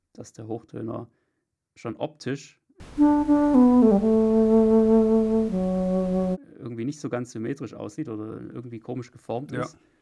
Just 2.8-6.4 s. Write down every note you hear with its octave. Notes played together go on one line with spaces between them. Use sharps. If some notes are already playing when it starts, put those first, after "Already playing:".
D4
D4
B3
A3
G3
A3
F#3